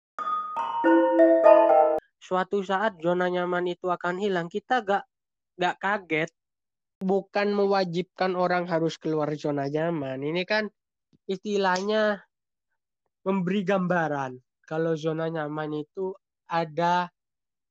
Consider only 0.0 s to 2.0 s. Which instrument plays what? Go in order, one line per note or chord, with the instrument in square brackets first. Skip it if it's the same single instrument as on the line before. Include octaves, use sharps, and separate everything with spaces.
[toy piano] D#6
A#5 C6
E4 C5 A#5 C6
E5
A4 D#5 E5 A5 B5 C6
A#4 G5